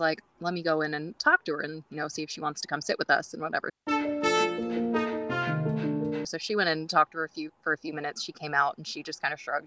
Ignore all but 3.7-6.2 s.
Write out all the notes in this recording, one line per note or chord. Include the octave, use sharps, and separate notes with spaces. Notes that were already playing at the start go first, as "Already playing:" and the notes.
D4 A4
D5
F3 A4
F3
A#3
A#3
D#4 A4
D#4
C3 F4
D#3
A3
D4
A#4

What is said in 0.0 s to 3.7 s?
like, let me go in and talk to her and, you know, see if she wants to come sit with us and whatever.